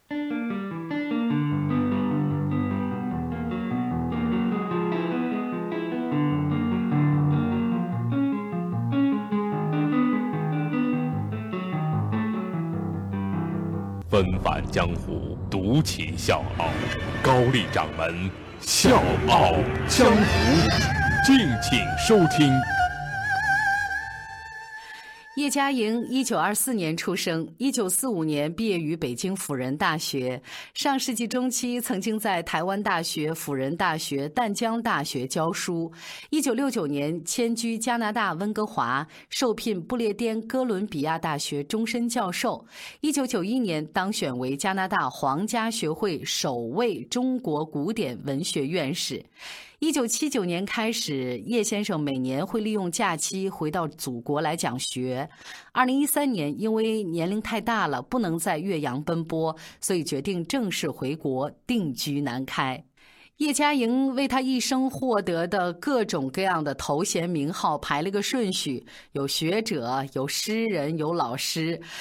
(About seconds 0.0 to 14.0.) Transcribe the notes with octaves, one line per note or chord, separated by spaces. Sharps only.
D4
A#3
G3
E3
D4
A#3
D3
G2
B3
G3
D3
G2
B3
G3
B2
E2
A#3
F#3
B2
E2
A#3
F#3
G#3
F3
E4
B3
G#3
F3
E4
B3
D3
F#2
A#3
F#3
D3
F#2
A#3
F#3
F3
A#2
C#4
G#3
F3
A#2
C#4
G#3
G#3
D#3
D4
B3
G#3
D#3
D4
B3
D#3
G#2
A3
F#3
D#3
G#2
A3
F#3
E3
G2
G2
G3
E3
G2
G2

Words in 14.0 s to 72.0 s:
纷繁江湖，独起笑傲，高丽掌门笑傲江湖，敬请收听。叶嘉莹，一九二四年出生，一九四五年毕业于北京辅仁大学。上世纪中期，曾经在台湾大学、辅仁大学、淡江大学教书。一九六九年迁居加拿大温哥华，受聘不列颠哥伦比亚大学终身教授。一九九一年当选为加拿大皇家学会首位中国古典文学院士。一九七九年开始，叶先生每年会利用假期回到祖国来讲学。二零一三年，因为年龄太大了，不能在岳阳奔波，所以决定正式回国定居南开。叶嘉莹为他一生获得的各种各样的头衔名号排了个顺序，有学者，有诗人，有老师。